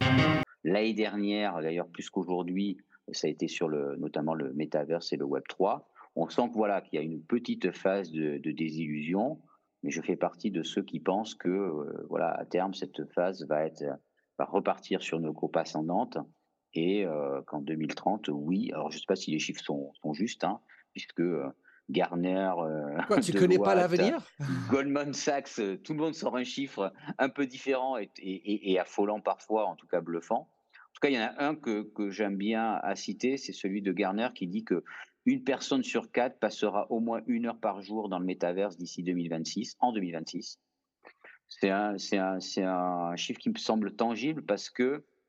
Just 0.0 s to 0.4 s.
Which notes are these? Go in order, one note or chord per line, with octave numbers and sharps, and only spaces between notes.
C3
D#3